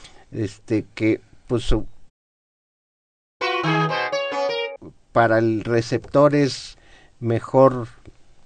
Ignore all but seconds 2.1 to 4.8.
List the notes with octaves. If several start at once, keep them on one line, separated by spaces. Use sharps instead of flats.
F4 F#4 B4
D#3 G#4
B2 B3 C5
C#5
B3 C#4
A#4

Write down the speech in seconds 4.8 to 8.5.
para el receptor es mejor